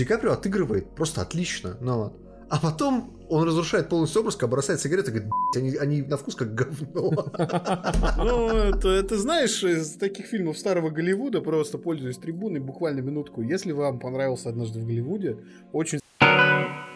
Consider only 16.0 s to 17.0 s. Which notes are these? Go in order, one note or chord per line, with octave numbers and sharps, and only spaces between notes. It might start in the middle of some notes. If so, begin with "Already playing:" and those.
D3 F#3 B3 A#4
B4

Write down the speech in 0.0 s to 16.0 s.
Каприо отыгрывает просто отлично. Ну, вот. А потом он разрушает полностью образ, бросает сигареты и говорит, они, они на вкус как говно. Ну, это, это знаешь, из таких фильмов старого Голливуда, просто пользуясь трибуной, буквально минутку. Если вам понравился «Однажды в Голливуде», очень